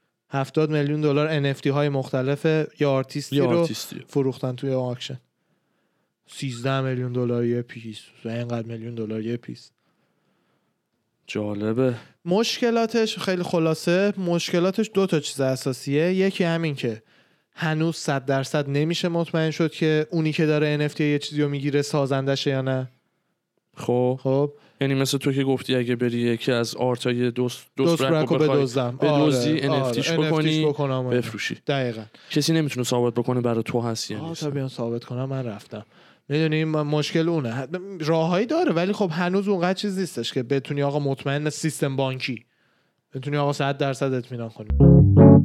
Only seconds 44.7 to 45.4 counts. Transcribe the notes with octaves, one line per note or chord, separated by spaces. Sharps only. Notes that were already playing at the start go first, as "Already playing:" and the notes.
Already playing: C#2
C#3 F3
G2
D3 F#3 A3 C#4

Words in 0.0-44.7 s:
70 میلیون دلار NFT های مختلف یه آرتیستی یه رو آرتیستی. فروختن توی auction. 13 میلیون دلار یه piece. و اینقدر میلیون دلار یه piece. جالبه. مشکلاتش خیلی خلاصه. مشکلاتش دو تا چیز اساسیه. یکی همین که هنوز صد درصد نمیشه مطمئن شد که اونی که داره NFT یه چیزی رو می‌گیره سازندشه یا نه. خب. خب. یعنی مثل تو که گفتی اگه بری یکی از آرتای دوست دوست دوست برک رو بدزدم. بدزدی آره، NFTش آره، بکنی، NFTش بکنم آره. بفروشی. دقیقا. کسی نمی‌تونه ثابت بکنه برای تو آه، نیست. تا بیان ثابت کنم من رفتم. می‌دونی مشکل اونه. راههایی داره ولی خب هنوز اونقدر چیز نیستش که بتونی آقا مطمئن سیستم بانکی. بتونی آقا 100 درصد اطمینان کنی.